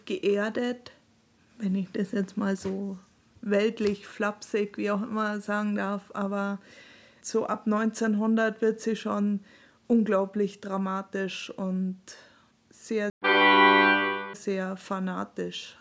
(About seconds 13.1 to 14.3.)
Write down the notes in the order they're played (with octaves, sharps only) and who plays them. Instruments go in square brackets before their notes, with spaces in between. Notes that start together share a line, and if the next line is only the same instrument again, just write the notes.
[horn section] G2 G3 F#4 G4 B4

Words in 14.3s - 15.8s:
sehr fanatisch